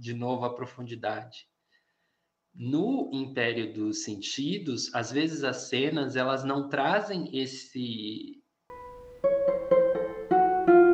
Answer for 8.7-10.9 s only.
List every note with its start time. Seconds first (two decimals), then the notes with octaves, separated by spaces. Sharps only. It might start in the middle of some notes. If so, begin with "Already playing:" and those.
Already playing: B4
9.24 C#5
9.48 C5
9.71 C5
9.95 A4
10.31 F#4
10.67 F4